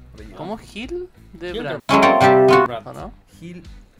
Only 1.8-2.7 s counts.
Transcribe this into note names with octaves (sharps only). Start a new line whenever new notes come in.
F#3 G#3 C#4 E4
A#3 C4 C#5 D5 G5 A#5
C3 G3 G4 E5 A5
B3 F4 F#4